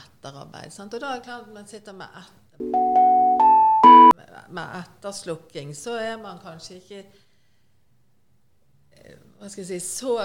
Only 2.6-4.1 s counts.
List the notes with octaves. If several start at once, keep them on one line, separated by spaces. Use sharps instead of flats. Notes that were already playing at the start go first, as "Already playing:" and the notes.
Already playing: B3 D4 F#4 A4
F#5
F#5
A5
B3 E4 A4 B5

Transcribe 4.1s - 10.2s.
med, med etterslukking, så er man kanskje ikke hva skal jeg si, så